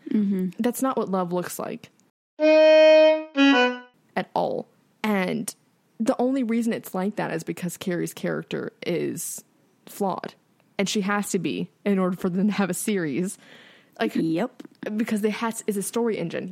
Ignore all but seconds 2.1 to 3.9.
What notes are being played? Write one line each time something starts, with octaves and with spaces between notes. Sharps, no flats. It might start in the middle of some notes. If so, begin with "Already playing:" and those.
D#4
C#4
B3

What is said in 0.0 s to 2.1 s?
Mm-hmm. That's not what love looks like